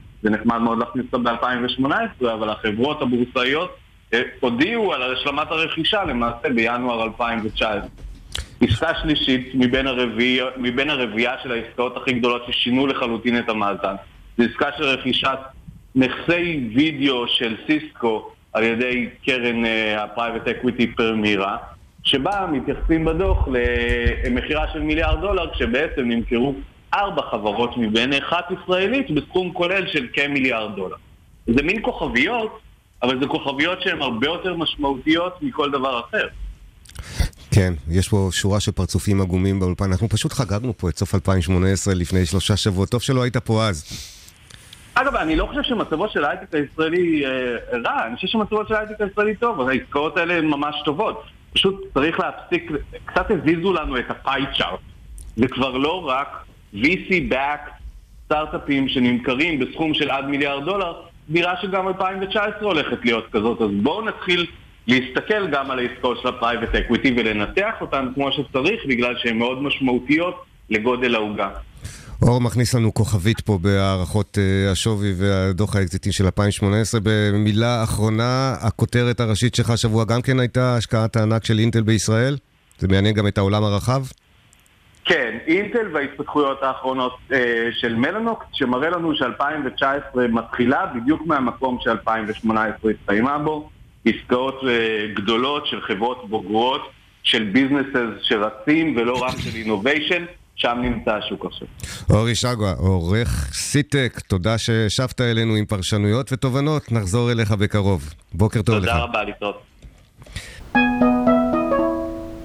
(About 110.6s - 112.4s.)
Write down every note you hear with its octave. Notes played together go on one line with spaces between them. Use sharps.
B3 G#5
B3 D#5
B3 E5
E4 D#5
C#5
E4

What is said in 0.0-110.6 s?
זה נחמד מאוד להכניס אותה ב-2018, אבל החברות הבורסאיות הודיעו על השלמת הרכישה למעשה בינואר 2019. עסקה שלישית מבין, הרביע, מבין הרביעייה של העסקאות הכי גדולות ששינו לחלוטין את המאזן. זו עסקה של רכישת נכסי וידאו של סיסקו על ידי קרן ה private equity פרמירה, שבה מתייחסים בדוח למכירה של מיליארד דולר, כשבעצם נמכרו ארבע חברות מביניהן אחת ישראלית בסכום כולל של כמיליארד דולר. זה מין כוכביות אבל זה כוכביות שהן הרבה יותר משמעותיות מכל דבר אחר. כן, יש פה שורה של פרצופים עגומים באולפן. אנחנו פשוט חגגנו פה את סוף 2018 לפני שלושה שבועות. טוב שלא היית פה אז. אגב, אני לא חושב שמצבו של ההייטק הישראלי אה, רע, אני חושב שמצבו של ההייטק הישראלי טוב, העסקאות האלה הן ממש טובות. פשוט צריך להפסיק, קצת הזיזו לנו את ה pie chart. זה כבר לא רק VC-backed סטארט-אפים שנמכרים בסכום של עד מיליארד דולר, נראה שגם 2019 הולכת להיות כזאת, אז בואו נתחיל להסתכל גם על העסקאות של ה private equity ולנתח אותן כמו שצריך, בגלל שהן מאוד משמעותיות לגודל העוגה. אור מכניס לנו כוכבית פה בהערכות uh, השווי והדוח האקזיטי של 2018. במילה אחרונה, הכותרת הראשית שלך השבוע גם כן הייתה השקעת הענק של אינטל בישראל? זה מעניין גם את העולם הרחב? כן, אינטל וההתפתחויות האחרונות אה, של מלאנוקס, שמראה לנו ש-2019 מתחילה בדיוק מהמקום ש-2018 הסתיימה בו, עסקאות אה, גדולות של חברות בוגרות, של businesses שרצים ולא רק של innovation. שם נמצא השוק עכשיו. אור הירשאוגה, עורך CTech, תודה ששבת אלינו עם פרשנויות ותובנות, נחזור אליך בקרוב. בוקר טוב תודה לך. תודה רבה, להתראות.